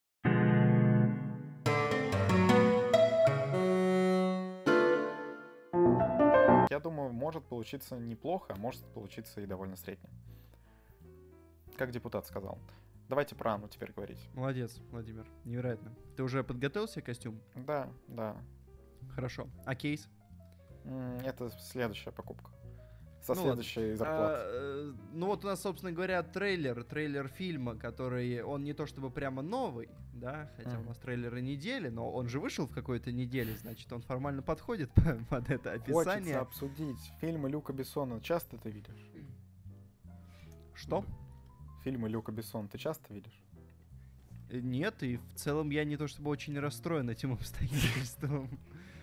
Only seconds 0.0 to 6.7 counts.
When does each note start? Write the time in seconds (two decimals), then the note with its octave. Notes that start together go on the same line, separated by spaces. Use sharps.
0.25 B2 D3 F3 G#3 B3
1.66 D3
1.91 C4
2.12 G2
2.29 F#3
2.49 B3
2.94 E5
3.27 C#3
3.53 F#3
4.66 A3 D4 F4 B4
5.73 F3
5.85 B1
6.00 E5
6.19 D4
6.34 C5
6.48 B1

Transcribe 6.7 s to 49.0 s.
Я думаю, может получиться неплохо, а может получиться и довольно средне. Как депутат сказал. Давайте про Анну теперь говорить. Молодец, Владимир, невероятно. Ты уже подготовил себе костюм? Да, да. Хорошо. А кейс? Это следующая покупка. Со Ну следующей А, зарплаты. э, ну вот у нас, собственно говоря, трейлер, трейлер фильма, который, он не то чтобы прямо новый, да, хотя у Мгм. нас трейлеры недели, но он же вышел в какой-то неделе, значит, он формально подходит по- под это Хочется описание. обсудить фильмы Люка Бессона. Часто ты видишь? Что? Фильмы Люка Бессона ты часто видишь? Э, Нет, и в целом я не то чтобы очень расстроен этим обстоятельством